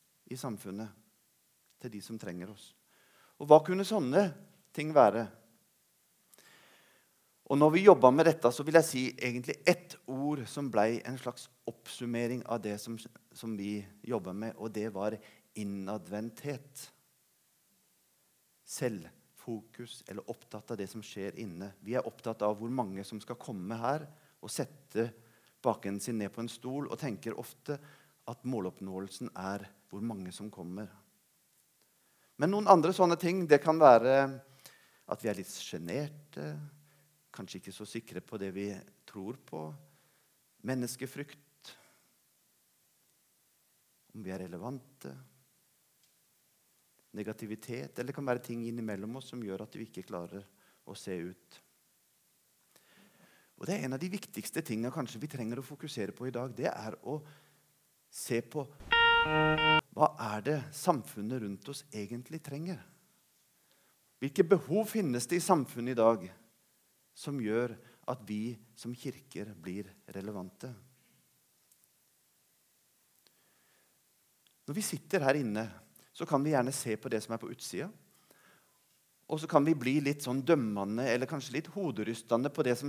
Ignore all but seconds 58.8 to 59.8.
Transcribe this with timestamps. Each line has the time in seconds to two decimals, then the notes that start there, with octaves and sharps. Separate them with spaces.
58.92 A#4
59.25 D#3
59.58 A#4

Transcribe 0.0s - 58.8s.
i samfunnet til de som trenger oss. Og hva kunne sånne ting være? Og når vi jobba med dette, så vil jeg si egentlig ett ord som ble en slags oppsummering av det som, som vi jobba med, og det var innadvendthet. Selvfokus, eller opptatt av det som skjer inne. Vi er opptatt av hvor mange som skal komme her og sette baken sin ned på en stol, og tenker ofte at måloppnåelsen er hvor mange som kommer. Men noen andre sånne ting det kan være at vi er litt sjenerte kanskje ikke så sikre på det vi tror på. Menneskefrykt. Om vi er relevante. Negativitet. Eller det kan være ting innimellom oss som gjør at vi ikke klarer å se ut. Og Det er en av de viktigste tingene vi trenger å fokusere på i dag. Det er å se på